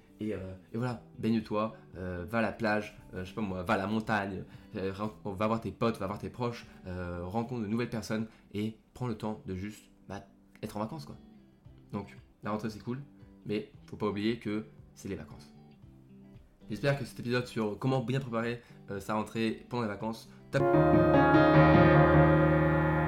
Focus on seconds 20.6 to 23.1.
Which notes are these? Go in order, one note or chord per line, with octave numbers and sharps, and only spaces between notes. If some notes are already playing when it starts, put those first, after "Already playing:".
Already playing: C#3 F4
D#2 D#4
F3 D#4
C#3 C#4
C#3 D#4
D#2
F3
D#2
D#2